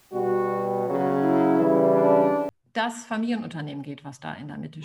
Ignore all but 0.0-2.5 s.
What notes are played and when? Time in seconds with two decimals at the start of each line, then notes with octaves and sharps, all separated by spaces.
0.13 B2 G3 F#4
0.86 C#3 F#3 F#4
1.22 E4
1.59 C#3 E3 G3
1.95 D4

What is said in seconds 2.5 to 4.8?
das Familienunternehmen geht, was da in der Mitte mhm.